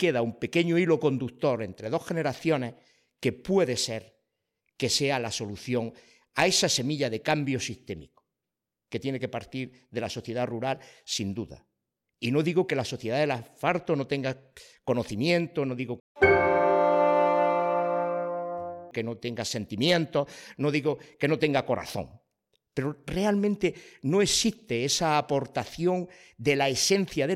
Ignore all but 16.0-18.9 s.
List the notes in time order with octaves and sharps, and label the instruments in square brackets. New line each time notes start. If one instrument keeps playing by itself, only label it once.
[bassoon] F3 [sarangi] D4 [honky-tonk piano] G4 G6 C#7